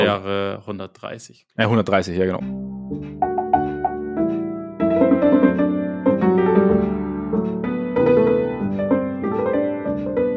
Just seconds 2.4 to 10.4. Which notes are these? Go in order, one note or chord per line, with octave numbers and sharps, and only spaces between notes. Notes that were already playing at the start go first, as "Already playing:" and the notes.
Already playing: C2 C3 G3
D2 D3 A3
F#4 F#5
F#4 F#5
D2 D3 A3 F#4 F#5
F#4 F#5
A2 E3 G3 E4 E5
F#2 E3 A3 E4 E5
E4 E5
B4
C4 C5
C4 C5
D4 D5
C4 C5
F#2 F#3 A3 C4 C5
D4 D5
G2 E3 G3 C4 C5
F#3 F#4
G4
A4
G3 G4
D2 D3 A3
A2 F#3 A3
B3 B4
D2 C3 E3 B3 B4
B3 B4
A3 A4
B3 B4
G2 D3 G3
D5
C4 C5
A2 G3 G4
A4
B4
C5
D4 D5
D2 C3 G3 D4 D5
C5
B3 B4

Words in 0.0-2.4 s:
Jahre 130. Ja, 130, ja, genau.